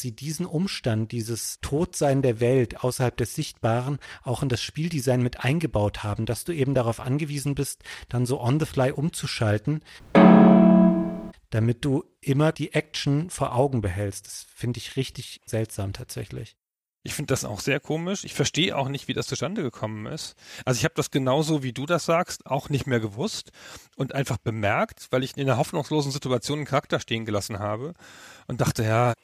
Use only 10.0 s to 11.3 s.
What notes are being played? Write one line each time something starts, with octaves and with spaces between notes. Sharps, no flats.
F#3 A3 D#4 E4 G#4 C#5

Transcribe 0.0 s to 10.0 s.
sie diesen Umstand, dieses Todsein der Welt außerhalb des Sichtbaren auch in das Spieldesign mit eingebaut haben, dass du eben darauf angewiesen bist, dann so on the fly umzuschalten,